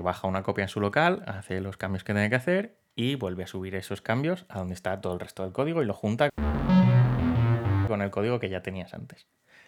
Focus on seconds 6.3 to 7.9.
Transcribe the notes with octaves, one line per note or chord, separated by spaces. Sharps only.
D2
F#1
F#3
B2
E1
E2
A#2
G2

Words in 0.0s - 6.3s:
baja una copia en su local, hace los cambios que tiene que hacer y vuelve a subir esos cambios a donde está todo el resto del código y lo junta